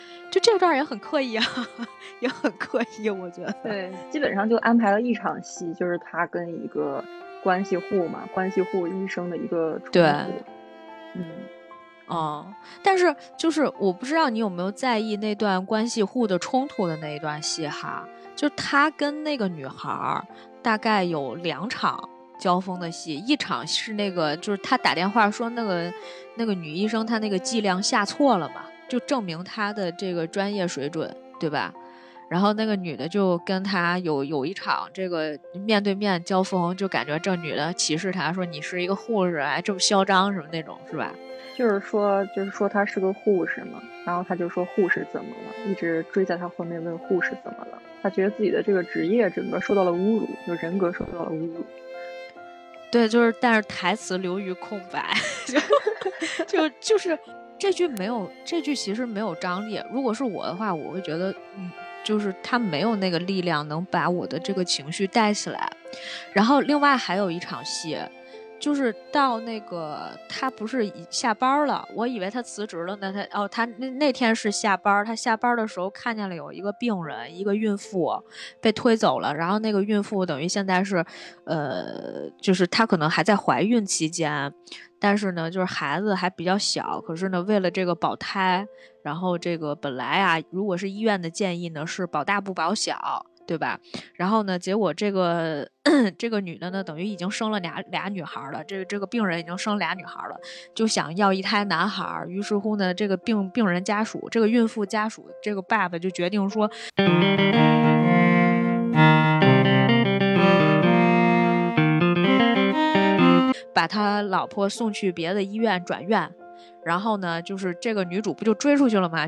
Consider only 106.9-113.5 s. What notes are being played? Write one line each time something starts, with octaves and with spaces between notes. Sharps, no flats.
G3
D#3 F3
G3
G3
D#3 A#3
F3
D#3
C3 G3
G3
A#3
G3
G3
F3 G3
D#3
F3 A#3
D#3
F3
F3
G3 C4
A#3
G3
D#4
G3
F3 C4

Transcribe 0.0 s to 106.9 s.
就这段也很刻意啊，也很刻意，我觉得。对，基本上就安排了一场戏，就是他跟一个。关系户嘛，关系户医生的一个对，嗯，哦，但是就是我不知道你有没有在意那段关系户的冲突的那一段戏哈，就他跟那个女孩大概有两场交锋的戏，一场是那个就是他打电话说那个那个女医生她那个剂量下错了嘛，就证明她的这个专业水准，对吧？然后那个女的就跟他有有一场这个面对面交锋，就感觉这女的歧视他，说你是一个护士，哎这么嚣张什么那种，是吧？就是说，就是说他是个护士嘛。然后他就说护士怎么了？一直追在他后面问护士怎么了？他觉得自己的这个职业整个受到了侮辱，就人格受到了侮辱。对，就是但是台词流于空白，就就就是这句没有，这句其实没有张力。如果是我的话，我会觉得嗯。就是他没有那个力量能把我的这个情绪带起来，然后另外还有一场戏，就是到那个他不是下班了，我以为他辞职了呢，他哦他那那天是下班，他下班的时候看见了有一个病人，一个孕妇被推走了，然后那个孕妇等于现在是，呃，就是她可能还在怀孕期间。但是呢，就是孩子还比较小，可是呢，为了这个保胎，然后这个本来啊，如果是医院的建议呢，是保大不保小，对吧？然后呢，结果这个这个女的呢，等于已经生了俩俩女孩了，这个这个病人已经生俩女孩了，就想要一胎男孩。于是乎呢，这个病病人家属，这个孕妇家属，这个爸爸就决定说，